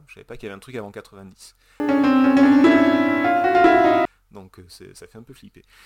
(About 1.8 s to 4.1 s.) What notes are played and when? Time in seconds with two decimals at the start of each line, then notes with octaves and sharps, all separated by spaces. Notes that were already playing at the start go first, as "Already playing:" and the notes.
Already playing: D4 G#4
1.89 C#4
2.04 C4
2.24 C#4
2.37 C#4
2.43 D4
2.64 E4
3.24 F4
3.44 F#4
3.55 F4
3.64 E4
3.84 D#4